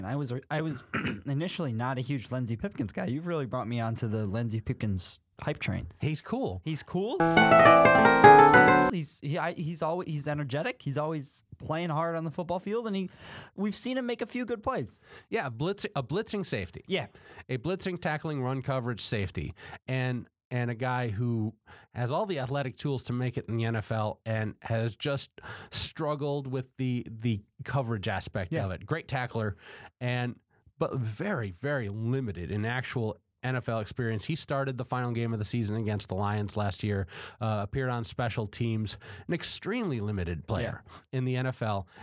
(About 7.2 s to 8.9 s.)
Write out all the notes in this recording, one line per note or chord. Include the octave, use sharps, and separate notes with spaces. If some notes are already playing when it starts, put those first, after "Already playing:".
Already playing: E3
A3 C4 F#5
E5
D#5
E3 D5
C5
A3 C4
A#4
D3 G#4
A4
F#3 B3 B4
C5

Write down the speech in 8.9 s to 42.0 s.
He's he, I, he's always he's energetic. He's always playing hard on the football field, and he we've seen him make a few good plays. Yeah, blitzing a blitzing safety. Yeah, a blitzing, tackling, run coverage safety, and and a guy who has all the athletic tools to make it in the NFL and has just struggled with the the coverage aspect Yeah. of it. Great tackler and but very very limited in actual NFL experience. He started the final game of the season against the Lions last year, uh, appeared on special teams, an extremely limited player in the NFL.